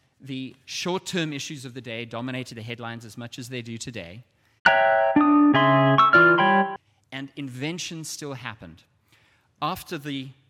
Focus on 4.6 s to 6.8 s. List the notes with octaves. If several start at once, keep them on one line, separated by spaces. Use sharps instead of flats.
C#5 E5 G5 A#5 F#6
D4 D#6
C#3 G#4 E5 C6
C#6 E6
E3 F4 D5 F6
G3 C#5 G5 B5 C6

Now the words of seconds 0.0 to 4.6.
the short term issues of the day dominated the headlines as much as they do today,